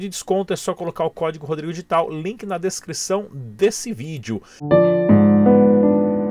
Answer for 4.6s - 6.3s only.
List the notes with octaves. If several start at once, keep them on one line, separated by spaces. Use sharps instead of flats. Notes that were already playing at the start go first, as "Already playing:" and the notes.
Already playing: D3
F3 D5
G#2
B3
D4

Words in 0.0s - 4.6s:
de desconto, é só colocar o código Rodrigo Digital, link na descrição desse vídeo.